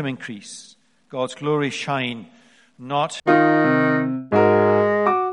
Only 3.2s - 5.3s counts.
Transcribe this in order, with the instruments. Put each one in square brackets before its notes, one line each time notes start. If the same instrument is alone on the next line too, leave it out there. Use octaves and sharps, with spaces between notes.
[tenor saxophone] D#3 [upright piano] D#4 F4
[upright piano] C3
[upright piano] G#2 F#4 A#4 [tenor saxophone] G#3
[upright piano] F#4 D6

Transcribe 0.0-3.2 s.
increase, God's glory shine, not